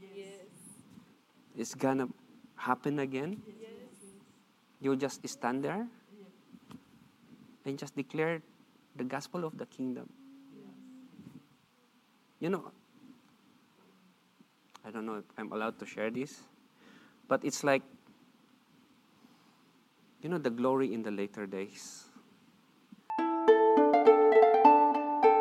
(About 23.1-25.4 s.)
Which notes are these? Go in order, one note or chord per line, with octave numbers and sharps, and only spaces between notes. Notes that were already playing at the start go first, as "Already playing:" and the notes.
Already playing: A5
E4
A4
D4
F5
A4 G5
A4 E5
F5
G5
D4 A5
D4 A5
A4 G5